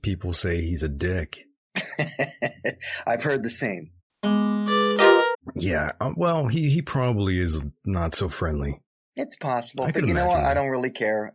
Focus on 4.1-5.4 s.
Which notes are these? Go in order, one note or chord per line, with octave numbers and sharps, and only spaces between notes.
G#3 B3 D6
G#4 B4 D5 D6
F4 G4 A#4 B4 D#5 A#5